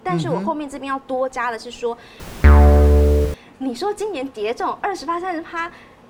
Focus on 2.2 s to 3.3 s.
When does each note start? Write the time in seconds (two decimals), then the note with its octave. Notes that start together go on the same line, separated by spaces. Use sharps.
2.44 D2